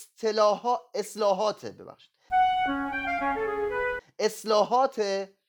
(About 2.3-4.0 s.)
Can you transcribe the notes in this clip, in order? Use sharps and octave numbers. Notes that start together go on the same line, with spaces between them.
F#5
C#4
G5
F5
C#4
A4
G#4
B4